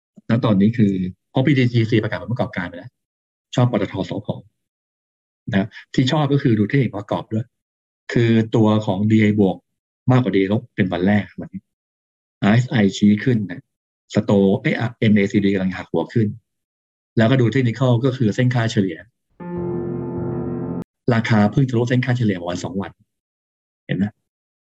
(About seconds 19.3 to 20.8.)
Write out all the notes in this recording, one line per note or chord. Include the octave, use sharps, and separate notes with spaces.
F3
F1
E2
C3
F3
F1
E2
C3
F3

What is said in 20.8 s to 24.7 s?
ราคาเพิ่งทะลุเส้นค่าเฉลี่ยวันสองวันเห็นไหม